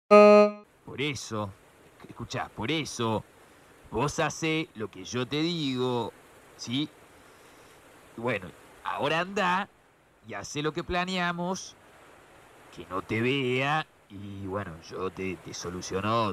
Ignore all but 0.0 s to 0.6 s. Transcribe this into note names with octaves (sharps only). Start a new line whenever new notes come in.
G#3